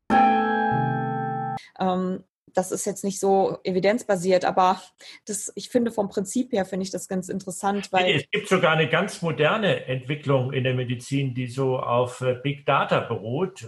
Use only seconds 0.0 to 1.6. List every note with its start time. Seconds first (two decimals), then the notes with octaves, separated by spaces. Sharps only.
0.10 A3 B3 C#4 A4 G5 G#5
0.71 C3 D#3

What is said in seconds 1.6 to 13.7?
Ähm, das ist jetzt nicht so evidenzbasiert, aber das, ich finde vom Prinzip her finde ich das ganz interessant, weil es gibt sogar eine ganz moderne Entwicklung in der Medizin, die so auf äh, Big Data beruht.